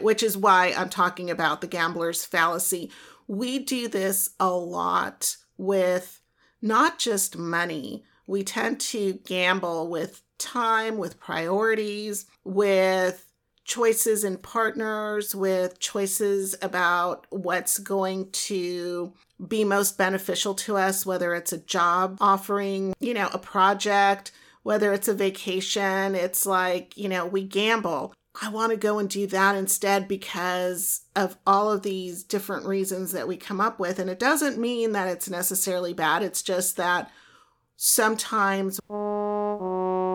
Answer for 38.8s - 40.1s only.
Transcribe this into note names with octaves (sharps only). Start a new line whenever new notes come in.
G#3
F#3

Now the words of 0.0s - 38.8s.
which is why I'm talking about the gambler's fallacy. We do this a lot with not just money. We tend to gamble with time, with priorities, with choices in partners, with choices about what's going to be most beneficial to us, whether it's a job offering, you know, a project, whether it's a vacation. It's like, you know, we gamble. I want to go and do that instead because of all of these different reasons that we come up with. And it doesn't mean that it's necessarily bad. It's just that sometimes